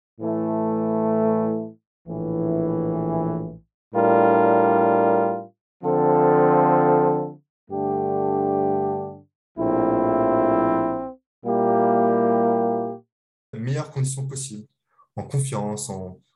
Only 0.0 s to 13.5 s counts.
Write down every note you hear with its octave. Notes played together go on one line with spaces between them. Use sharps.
A2 E3 A3 E4
A#1 A2 E3
A2 G3 D4 F4 A#4
D3 F3 C4 F4 A4
G2 D3 A3 D4 G4
A#1 A2 F3 C4 E4
A#2 G3 A#3 E4 G4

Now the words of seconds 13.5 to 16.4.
meilleures conditions possibles, en confiance, en,